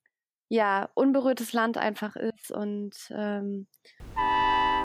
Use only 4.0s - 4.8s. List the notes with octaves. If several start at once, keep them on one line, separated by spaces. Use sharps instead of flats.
C4 D#4 G4 A5 B5